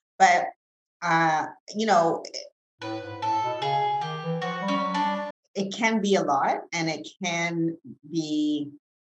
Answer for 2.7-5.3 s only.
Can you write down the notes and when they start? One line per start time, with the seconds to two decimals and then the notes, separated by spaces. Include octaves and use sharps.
2.81 A2 B4
3.02 G#2
3.22 A2 A4
3.42 B2
3.62 C#3 G#4
4.01 D#3 G4
4.22 E3
4.41 F3 F#4
4.62 G3
4.68 C#4
4.77 G3
4.81 F#3
4.94 D4
5.01 G3